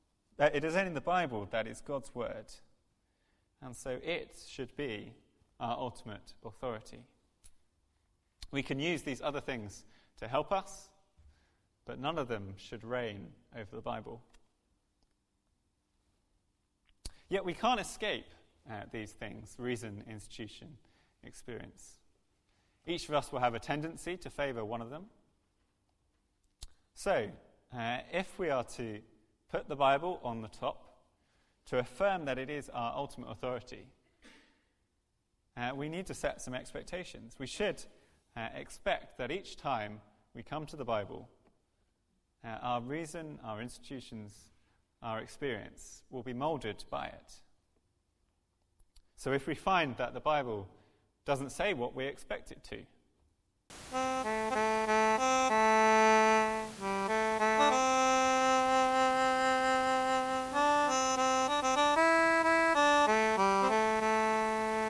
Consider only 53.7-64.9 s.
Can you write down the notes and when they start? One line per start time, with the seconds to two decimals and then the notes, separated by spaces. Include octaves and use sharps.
53.92 C4
54.24 A3
54.50 C4
54.55 A3
54.87 A3
55.18 C4
55.50 A3
56.76 G3
57.08 A3
57.39 A3
57.59 D4
57.71 C4
60.54 D4
60.86 C4
61.17 C4
61.48 D4
61.62 C4
61.76 D4
61.96 E4
62.43 E4
62.75 D4
63.07 A3
63.38 G3
63.62 C4
63.69 A3
64.01 A3